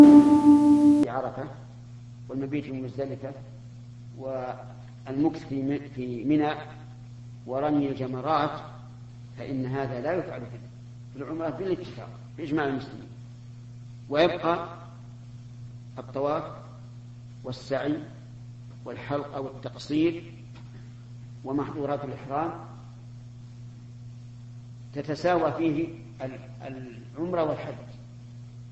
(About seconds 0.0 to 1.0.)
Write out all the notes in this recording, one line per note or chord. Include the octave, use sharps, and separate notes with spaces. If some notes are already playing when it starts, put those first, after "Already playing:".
Already playing: D4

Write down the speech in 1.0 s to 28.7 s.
بعرفة والمبيت في مزدلفة والمكث في منى ورمي الجمرات فإن هذا لا يفعل في العمرة بالاتفاق. بإجماع المسلمين. ويبقى الطواف والسعي والحلق أو التقصير ومحظورات الإحرام تتساوى فيه العمرة والحج.